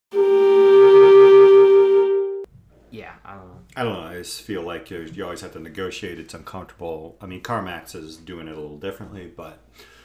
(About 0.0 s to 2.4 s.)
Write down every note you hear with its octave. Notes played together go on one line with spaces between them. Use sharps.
G4 A#4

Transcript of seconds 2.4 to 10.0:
yeah, I don't know. I don't know. I just feel like you, you always have to negotiate. It's uncomfortable. I mean, CarMax is doing it a little differently, but